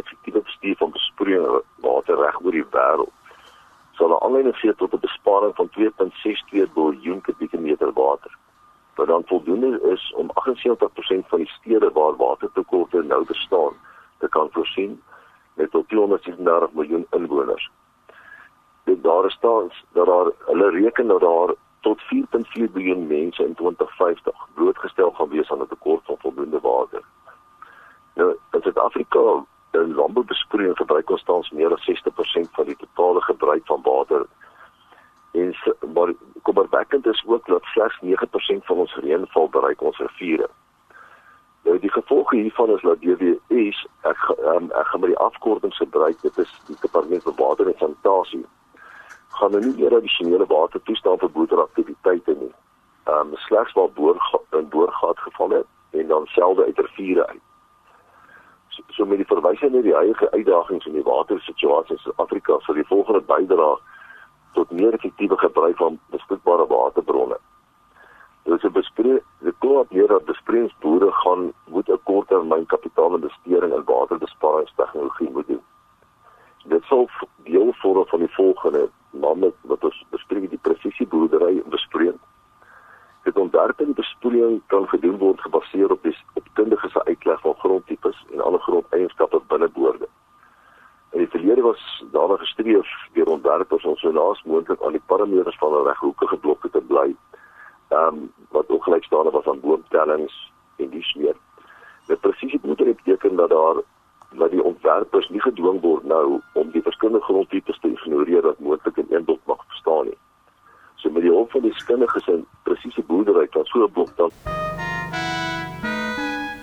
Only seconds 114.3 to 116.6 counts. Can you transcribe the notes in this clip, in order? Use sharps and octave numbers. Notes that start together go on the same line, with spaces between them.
F#1 E3 D#5
F4 A#5
E4 F#5
A3 D#4 B4
D4 G#5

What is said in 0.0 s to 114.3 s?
effektiewe bestuur van besproeiing water reg oor die wêreld sal 'n aanleiding gee tot 'n besparing van 2.62 biljoen kubieke meter water. Wat dan voldoende is om 78% van die stede waar watertekorte nou bestaan te kan voorsien met tot 236 miljoen inwoners. Dit daar staan dat daar hulle reken dat daar tot 4.4 biljoen mense in 2050 blootgestel gaan wees aan 'n tekort van voldoende water. Nou, in Suid-Afrika, in landboubesproeiing gebruik ons tans meer as 60% van die totale gebruik van water. En maar kommerwekkend is ook dat slegs 9% van ons reënval bereik ons riviere. Nou die gevolge hiervan is dat DWS ek um, ek gaan met die afkortings gebruik dit is die departement vir water en sanitasie gaan nou nie meer addisionele water toestaan vir boereaktiwiteite nie. Ehm um, slegs waar boor in boorgat geval het en dan selde uit riviere uit. So, so met die verwysing na die eie uitdagings in die watersituasie in Suid-Afrika sal die volgende bydra tot meer effektiewe gebruik van beskikbare waterbronne. Dit is 'n bespreek, dit klop hier dat besprekingsboere gaan moet 'n korttermyn kapitaalinvestering in waterbesparingstegnologie moet doen. Dit sal deel vorm van die volgende name wat ons bespreek die presisieboerdery bespreek. Dit ontwerp en besproeiing kan gedoen word gebaseer op die op kundige se uitleg van grondtipes en ander grondeienskappe binne boorde. In die verlede was daar gestreef deur ontwerpers om so naas moontlik aan die parameters van 'n reghoekige blokke te bly. Ehm um, wat ook gelykstaande was aan boomtellings en dis meer. Met presisieboerdery beteken dat daar dat die ontwerpers nie gedwing word nou om die verskillende grondtipes te ignoreer wat moontlik in een blok mag bestaan nie. So met die hulp van die skinniges en presiese boerdery kan so 'n blok dan